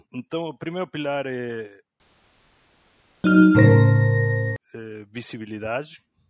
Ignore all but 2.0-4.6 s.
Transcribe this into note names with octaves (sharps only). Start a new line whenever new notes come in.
F#3 D#4 F6
A2 C#3 A#4 C5 A#6